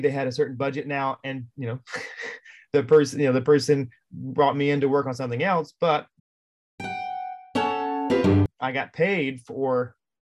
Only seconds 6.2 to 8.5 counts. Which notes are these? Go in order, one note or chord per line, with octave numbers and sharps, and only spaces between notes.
F#5 G5
C#4 A4 C#5 F#5 A5
C4 F4 G4 B4
G2 D3 G3 G#3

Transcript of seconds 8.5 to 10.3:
I got paid for